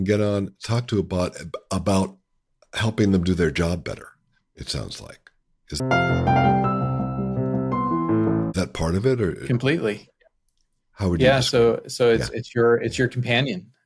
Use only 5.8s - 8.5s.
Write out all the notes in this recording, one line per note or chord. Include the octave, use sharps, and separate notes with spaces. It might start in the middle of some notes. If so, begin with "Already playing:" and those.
Already playing: C3
F2 F5
F1
C2 G5
F5
G3 G5
C3 E6
C2
C2
G3
C3
C2
B3 C6
E3
A2
A1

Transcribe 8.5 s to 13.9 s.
that part of it or completely? How would you? Yeah, so so it's yeah. it's your it's your companion